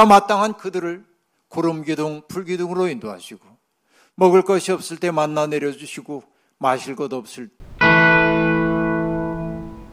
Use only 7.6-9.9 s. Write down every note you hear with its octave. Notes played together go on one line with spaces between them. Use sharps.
E3 A3 B4